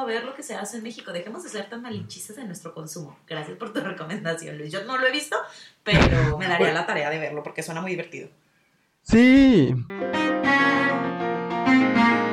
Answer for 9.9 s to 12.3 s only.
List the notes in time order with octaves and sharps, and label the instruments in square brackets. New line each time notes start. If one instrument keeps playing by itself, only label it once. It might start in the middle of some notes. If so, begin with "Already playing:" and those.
Already playing: [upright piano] G3
C4 F4
[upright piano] G3 [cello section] D#4
[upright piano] C4 F4
[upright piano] C3 [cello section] C#4
[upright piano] F3 A#3
C3
F3 A#3
F3
A#3 F4 A#4
F3
A#3 F4 A#4
[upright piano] A#2 [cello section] C4
[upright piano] G#3 D#4
[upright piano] A#2 [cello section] A#3
[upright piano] G#3 D#4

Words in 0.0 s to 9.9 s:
a ver lo que se hace en México. Dejemos de ser tan malinchistas en nuestro consumo. Gracias por tu recomendación, Luis. Yo no lo he visto, pero me daría la tarea de verlo porque suena muy divertido. Sí.